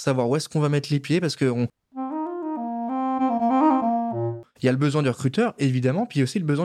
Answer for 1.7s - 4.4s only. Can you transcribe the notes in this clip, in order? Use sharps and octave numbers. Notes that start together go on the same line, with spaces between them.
C4
D#4
F4
D#4
A#3
C4
C4
A#3
A#3
C4
D#4
C4
A#3
A#2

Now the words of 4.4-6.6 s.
il y a le besoin du recruteur évidemment, puis il y a aussi le besoin